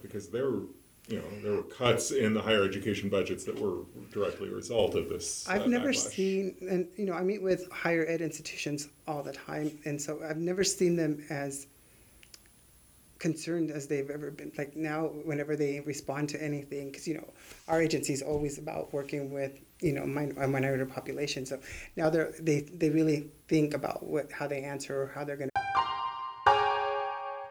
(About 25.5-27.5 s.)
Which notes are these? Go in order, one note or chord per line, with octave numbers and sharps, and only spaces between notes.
G5
A#5 C6 D6
G#4 C#5 G5 G#5 A#5 D6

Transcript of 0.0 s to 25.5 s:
Because there were, you know, there were cuts in the higher education budgets that were directly a result of this. uh, I've never backlash. seen, and you know, I meet with higher ed institutions all the time, and so I've never seen them as concerned as they've ever been. Like now, whenever they respond to anything, because you know, our agency is always about working with you know min- a minority population. So now they're they they really think about what how they answer or how they're going